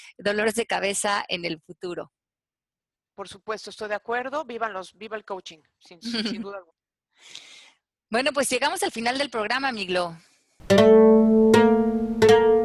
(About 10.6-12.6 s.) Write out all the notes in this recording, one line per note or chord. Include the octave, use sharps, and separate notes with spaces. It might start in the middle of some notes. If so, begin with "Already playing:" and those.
G3
A3
A#3
A3
A#3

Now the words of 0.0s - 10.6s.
dolores de cabeza en el futuro. Por supuesto, estoy de acuerdo. Vivan los, viva el coaching, sin, duda Bueno, pues llegamos al final del programa, Miglo.